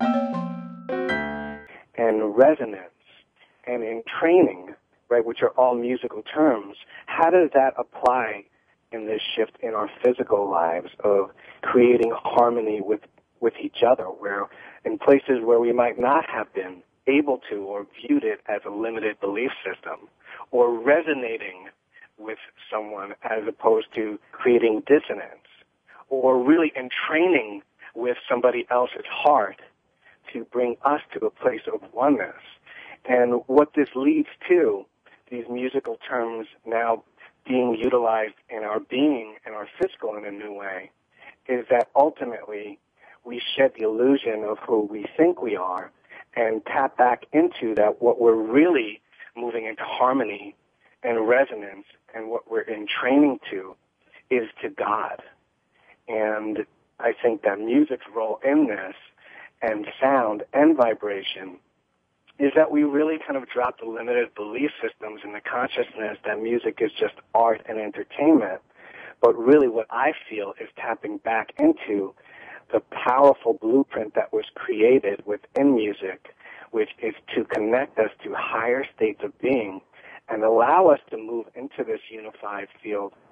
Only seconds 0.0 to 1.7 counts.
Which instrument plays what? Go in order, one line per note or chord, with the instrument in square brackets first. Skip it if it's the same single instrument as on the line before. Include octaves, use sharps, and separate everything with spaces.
[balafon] A#3 B3 D#5 [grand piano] G5 E6
[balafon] C#5
F3 C6
[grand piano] C4 F#4
D2 G6 B6